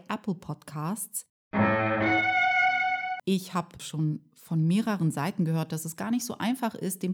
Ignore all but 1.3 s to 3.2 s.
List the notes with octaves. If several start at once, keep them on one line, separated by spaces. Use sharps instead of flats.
A2
F#5